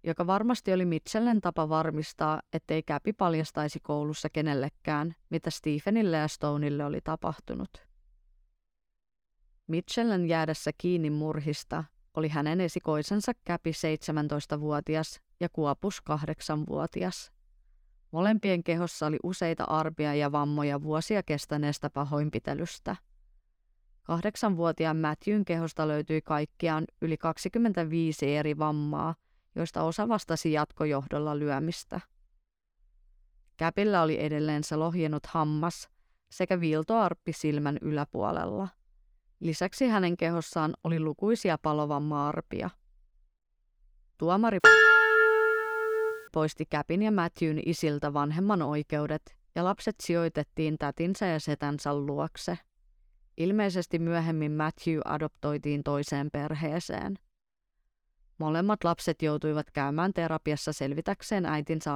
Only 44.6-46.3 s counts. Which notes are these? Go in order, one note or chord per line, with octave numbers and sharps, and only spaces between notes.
A4 F6 G#6 A6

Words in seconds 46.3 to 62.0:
poisti Käpin ja Matthewn isiltä vanhemman oikeudet ja lapset sijoitettiin tätinsä ja setänsä luokse– Ilmeisesti myöhemmin Matthew adoptoitiin toiseen perheeseen. Molemmat lapset joutuivat käymään terapiassa selvitäkseen äitinsä